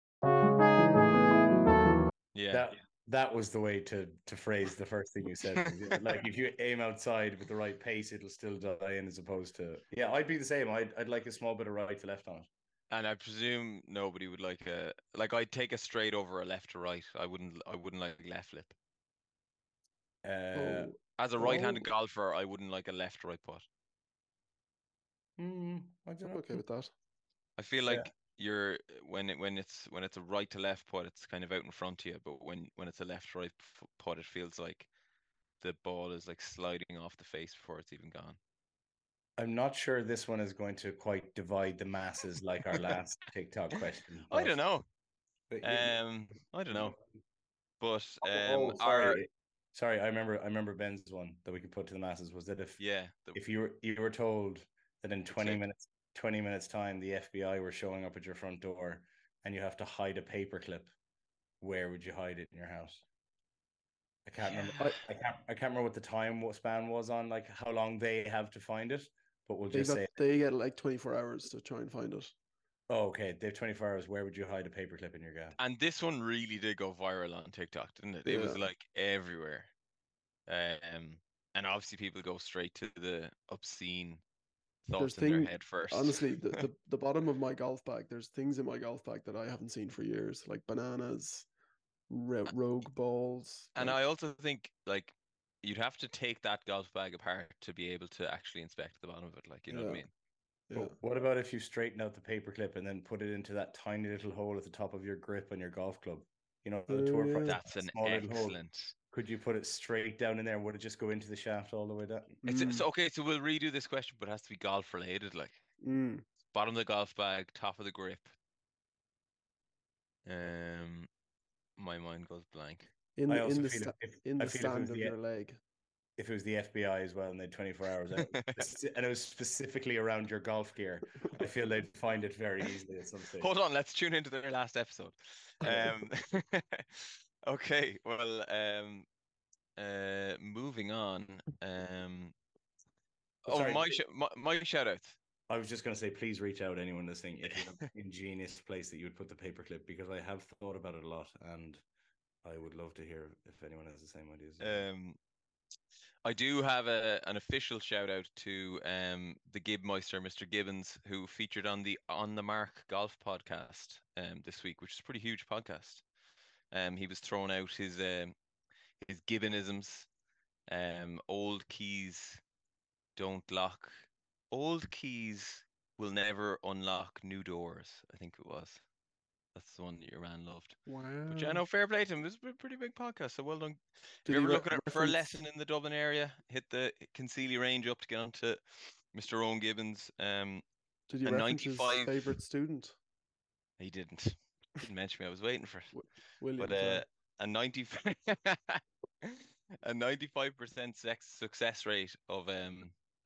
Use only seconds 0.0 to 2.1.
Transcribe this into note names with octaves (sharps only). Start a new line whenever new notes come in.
C#3 F#4
G#3
D#4 G#4
E3
A2 G#4
B3
E4
F#3
D#2 A4
E3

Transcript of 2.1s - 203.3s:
Yeah. That that was the way to to phrase the first thing you said. like if you aim outside with the right pace, it'll still die in as opposed to yeah, I'd be the same. I'd I'd like a small bit of right to left on it. And I presume nobody would like a like I'd take a straight over a left to right. I wouldn't I wouldn't like left lip. Uh, oh, As a right-handed Oh. golfer, I wouldn't like a left right putt. Mm, I don't I'm know. okay with that. I feel Yeah. like you're when it when it's when it's a right to left putt, it's kind of out in front of you. But when when it's a left right f- putt, it feels like the ball is like sliding off the face before it's even gone. I'm not sure this one is going to quite divide the masses like our last TikTok question. I don't know. but you- Um, I don't know. But Oh, um, oh, our sorry. Sorry, I remember I remember Ben's one that we could put to the masses was that if yeah, the, if you were you were told that in 20 click. minutes 20 minutes time the FBI were showing up at your front door and you have to hide a paperclip, where would you hide it in your house? I can't remember Yeah. I can't I can't remember what the time what span was on like how long they have to find it, but we'll They just got say they get like 24 hours to try and find it. oh okay, they have 24 hours, where would you hide a paperclip in your gaff? and this one really did go viral on TikTok, didn't it? It was like everywhere. Um, and obviously people go straight to the obscene thoughts in their thing- head first. Honestly, the, the the bottom of my golf bag, there's things in my golf bag that I haven't seen for years, like bananas, ro- rogue balls. And like- I also think like you'd have to take that golf bag apart to be able to actually inspect the bottom of it. Like, you know what I mean? yeah. But what about if you straighten out the paperclip and then put it into that tiny little hole at the top of your grip on your golf club? You know, the Oh, tour yeah. price, That's that an small little hole. excellent. Could you put it straight down in there? Would it just go into the shaft all the way down? It's Mm, so okay. So we'll redo this question, but it has to be golf related. Like mm. bottom of the golf bag, top of the grip. Um, my mind goes blank. in I the also in the feel sta- if, if, in the feel if it stand was of the your leg. if it was the FBI as well and they had 24 hours out, and it was specifically around your golf gear, I feel they'd find it very easily at some stage. Hold on, let's tune into their last episode. Um, okay, well, um, uh, moving on. Um, oh, Sorry, my, sh- my my shout out. I was just going to say, please reach out anyone listening if you have an ingenious place that you would put the paperclip because I have thought about it a lot and I would love to hear if anyone has the same ideas. Um, I do have a an official shout out to um the Gibmeister, Mr. Gibbons, who featured on the On the Mark Golf podcast um this week, which is a pretty huge podcast. Um, he was throwing out his um his Gibbonisms, um, old keys don't lock, old keys will never unlock new doors. I think it was. That's the one that your man loved. Wow. But yeah, no, fair play to him. It was a pretty big podcast, so well done if you're ever looking at, for a lesson in the Dublin area, hit the Concealy range up to get onto Mr. Owen Gibbons. Um, Did you reference 95 his favorite student, he didn't didn't mention me. I was waiting for it, William? but uh, a ninety a ninety five percent success rate of um